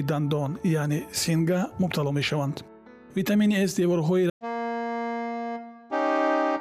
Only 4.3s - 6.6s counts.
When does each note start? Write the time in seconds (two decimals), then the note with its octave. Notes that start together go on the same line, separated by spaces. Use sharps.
4.43 A#3
5.91 C#4 D#4 G4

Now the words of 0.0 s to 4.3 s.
дандон яъне синга мубтало мешаванд витамини с деворҳои